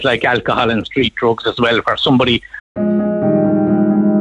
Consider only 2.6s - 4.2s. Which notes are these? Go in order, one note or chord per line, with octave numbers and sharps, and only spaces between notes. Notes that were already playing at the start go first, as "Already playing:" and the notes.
F3 G#3
F3 G#3
D#3 G3
D#3 G3
F3 G#3
F3 G#3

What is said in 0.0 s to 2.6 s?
like alcohol and street drugs as well, where somebody